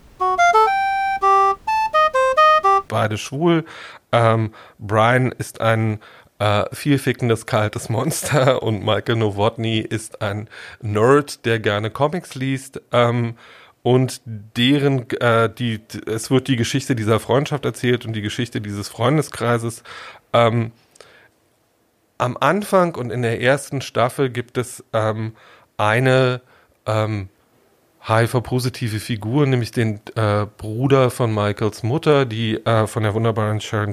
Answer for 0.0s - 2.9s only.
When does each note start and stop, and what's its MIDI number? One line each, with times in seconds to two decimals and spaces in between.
0.20 0.35 66
0.38 0.51 77
0.54 0.66 69
0.67 1.16 79
1.22 1.51 67
1.68 1.86 81
1.94 2.07 75
2.14 2.32 72
2.37 2.58 75
2.64 2.78 67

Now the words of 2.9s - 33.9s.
beide schwul. Ähm, Brian ist ein äh, vielfickendes, kaltes Monster und Michael Novotny ist ein Nerd, der gerne Comics liest. Ähm, und deren, äh, die, es wird die Geschichte dieser Freundschaft erzählt und die Geschichte dieses Freundeskreises. Ähm, am Anfang und in der ersten Staffel gibt es ähm, eine ähm, HIV-positive Figur, nämlich den äh, Bruder von Michaels Mutter, die äh, von der wunderbaren Sharon